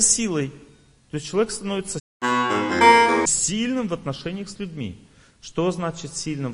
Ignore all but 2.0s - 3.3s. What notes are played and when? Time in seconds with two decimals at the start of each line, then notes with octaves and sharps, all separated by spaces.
2.23 B2
2.50 G#2
2.68 F2
2.81 A#3
3.08 E2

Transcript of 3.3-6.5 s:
сильным в отношениях с людьми. Что значит сильным